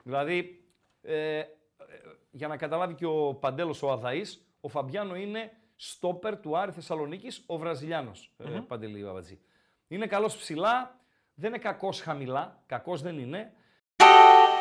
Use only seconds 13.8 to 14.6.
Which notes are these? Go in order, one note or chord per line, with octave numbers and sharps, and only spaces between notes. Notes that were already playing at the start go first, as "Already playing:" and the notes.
F#4 G4 A4 D#5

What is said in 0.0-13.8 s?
Δηλαδή, ε, ε, για να καταλάβει και ο Παντέλος ο Αδαής, ο Φαμπιάνο είναι στόπερ του Άρη Θεσσαλονίκης, ο Βραζιλιάνος, ε, Παντελή Βαβατζή. Είναι καλός ψηλά, δεν είναι κακός χαμηλά, κακός δεν είναι.